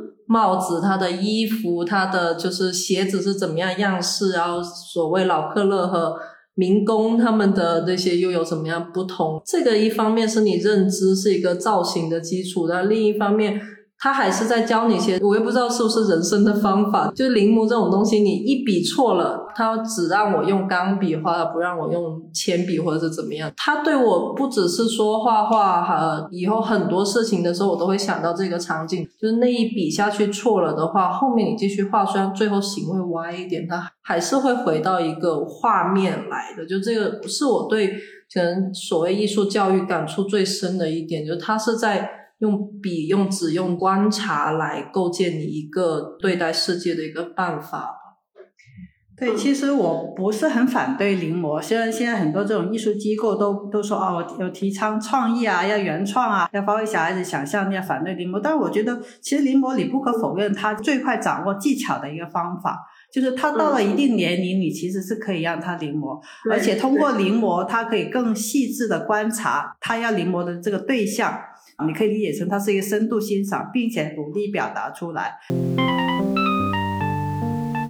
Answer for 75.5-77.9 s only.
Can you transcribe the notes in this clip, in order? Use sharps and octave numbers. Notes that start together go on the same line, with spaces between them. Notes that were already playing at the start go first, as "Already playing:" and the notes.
Already playing: C3 F3
C4 C6
B5
A#5
B5
G3
E6
D#6
G2
A#5
D3 A5
A#3
A5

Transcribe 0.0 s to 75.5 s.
帽子、他的衣服、他的就是鞋子是怎么样样式，然后所谓老克勒和。民工他们的那些又有什么样不同？这个一方面是你认知是一个造型的基础，然后另一方面，他还是在教你一些，我也不知道是不是人生的方法。就是临摹这种东西，你一笔错了，他只让我用钢笔画，不让我用铅笔或者是怎么样。他对我不只是说画画哈，以后很多事情的时候，我都会想到这个场景。就是那一笔下去错了的话，后面你继续画，虽然最后形会歪一点，它还是会回到一个画面来的。就这个是我对可能所谓艺术教育感触最深的一点，就是它是在用笔、用纸、用观察来构建你一个对待世界的一个办法。对，其实我不是很反对临摹，虽然现在很多这种艺术机构都都说哦，有提倡创意啊，要原创啊，要发挥小孩子想象力，要反对临摹。但是我觉得，其实临摹你不可否认，它最快掌握技巧的一个方法，就是他到了一定年龄，你其实是可以让他临摹，而且通过临摹，他可以更细致的观察他要临摹的这个对象。你可以理解成它是一个深度欣赏，并且努力表达出来。